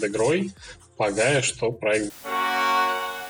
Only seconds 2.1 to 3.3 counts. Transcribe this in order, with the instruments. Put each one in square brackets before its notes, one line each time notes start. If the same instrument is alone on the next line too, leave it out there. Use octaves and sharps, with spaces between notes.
[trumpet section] A#3 C#4 F#4 [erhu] F#5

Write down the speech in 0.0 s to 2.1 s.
игрой, полагая, что проект